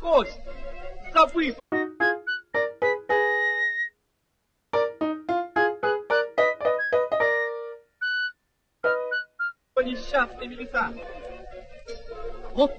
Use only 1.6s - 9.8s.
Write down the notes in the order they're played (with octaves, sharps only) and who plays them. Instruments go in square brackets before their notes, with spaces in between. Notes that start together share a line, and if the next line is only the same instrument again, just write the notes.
[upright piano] D#4 F#4 [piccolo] A#6
[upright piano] F4 G#4 [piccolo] G#6
[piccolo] F#6
[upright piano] A#4 D5 [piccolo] A#6
[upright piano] G#4 B4 [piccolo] B6
[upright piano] G#4 B4 [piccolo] A#6
[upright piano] A#4 D5
D#4
F4
[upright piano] F4 G#4 [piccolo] G#6
[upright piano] G#4 B4 [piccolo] F#6
[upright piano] A#4 D5 [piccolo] F#6
[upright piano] B4 D#5 [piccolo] B6
[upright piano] D5
B4 D#5
[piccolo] G#6
[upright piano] B4 D#5
D#5
[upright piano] A#4 D5 [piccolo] A#6
[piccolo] F#6
[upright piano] B4 D#5 [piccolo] F6
[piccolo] F#6
F6